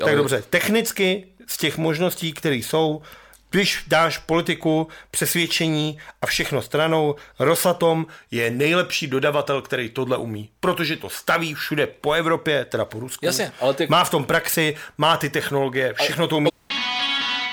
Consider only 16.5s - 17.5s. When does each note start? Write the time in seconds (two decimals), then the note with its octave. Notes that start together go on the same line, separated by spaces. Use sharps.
16.71 C#4
16.78 B3
17.00 C#4
17.21 B3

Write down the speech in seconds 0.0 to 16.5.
Tak dobře, technicky z těch možností, které jsou, když dáš politiku, přesvědčení a všechno stranou, Rosatom je nejlepší dodavatel, který tohle umí. Protože to staví všude po Evropě, teda po Rusku. Jasně, ale ty- Má v tom praxi, má ty technologie, všechno to umí.